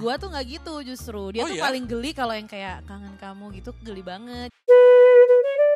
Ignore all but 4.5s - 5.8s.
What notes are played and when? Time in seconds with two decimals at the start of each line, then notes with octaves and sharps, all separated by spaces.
4.68 B4
5.27 B4
5.42 C#5
5.57 D5